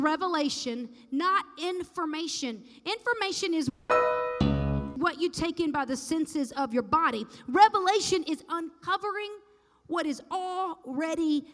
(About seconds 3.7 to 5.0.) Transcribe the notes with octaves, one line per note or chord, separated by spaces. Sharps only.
B4 D#5 E6
C#2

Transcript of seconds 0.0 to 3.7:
revelation, not information. Information is